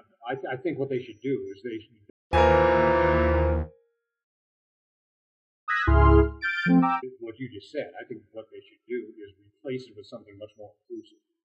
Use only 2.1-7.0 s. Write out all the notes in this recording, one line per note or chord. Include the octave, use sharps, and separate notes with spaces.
D#2 A#2 E3 A#4 C5 G#5
D#6 E6 F#6 G#6 A#6 B6
C#2 G#2 E4 G#4 C6 F6
F6 G6 A6 D7
F3 A3 C4
G5 A#5 D6 E6